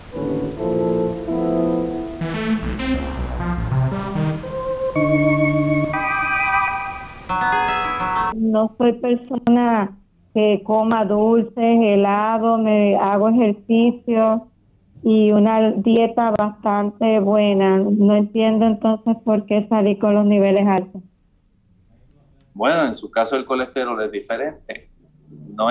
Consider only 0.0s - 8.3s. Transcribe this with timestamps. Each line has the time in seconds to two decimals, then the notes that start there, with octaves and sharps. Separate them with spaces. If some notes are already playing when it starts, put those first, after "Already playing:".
0.14 A1 D#2 D3 E3 C#4 B4
0.59 A1 A#2 F3 E4 A4 C5
1.27 F3 A3 B3 E4
2.21 E3
2.34 A3
2.63 B1
2.79 C4
2.94 C#2
3.17 B1
3.40 F3
3.58 A1
3.71 C3
3.92 G3
4.15 D#3
4.43 C5
4.96 D3 D#4 C#6
5.93 G5 B5 D6 D#6
7.29 F#3
7.41 B3
7.52 G#4
7.68 E5
7.84 E4
8.00 F#3
8.16 A3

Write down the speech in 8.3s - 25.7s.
no soy persona que coma dulces, helado, me hago ejercicio y una dieta bastante buena. No entiendo entonces por qué salí con los niveles altos. Bueno, en su caso el colesterol es diferente. No